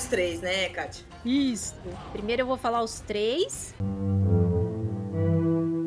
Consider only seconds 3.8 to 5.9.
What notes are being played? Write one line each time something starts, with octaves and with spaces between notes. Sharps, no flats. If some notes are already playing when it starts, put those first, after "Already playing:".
Already playing: G2
F2
A2
G2
E3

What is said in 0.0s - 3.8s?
três, né, Kátia? Isso. Primeiro eu vou falar os três